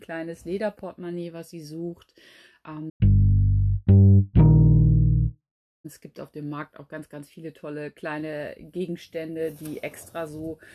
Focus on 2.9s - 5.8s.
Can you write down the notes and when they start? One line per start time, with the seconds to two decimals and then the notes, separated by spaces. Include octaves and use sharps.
3.02 G1
3.88 G2
4.35 A#1 A#2 D3 D#3